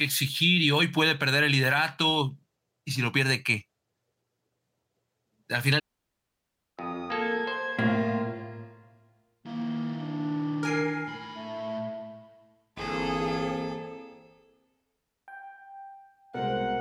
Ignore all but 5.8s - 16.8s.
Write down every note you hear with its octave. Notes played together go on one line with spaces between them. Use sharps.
F2 D#6
A#3 A4 G#6
C5
A2 A#3 F4
D#3 A#3 E4
D4
A#4 G#5 C7
A2 B5
A3
G1 E3 A#3 C4 G#4 A4
G5
C2 B2 G#3 A#4 C5 F#5